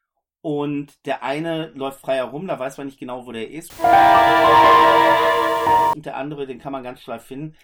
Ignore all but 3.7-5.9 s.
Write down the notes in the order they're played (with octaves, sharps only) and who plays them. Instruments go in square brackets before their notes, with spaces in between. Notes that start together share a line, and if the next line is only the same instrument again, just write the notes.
[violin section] E4 A#4 D5 [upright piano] F5
[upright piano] G5
F5
D6
C6
A#5
C6
A#5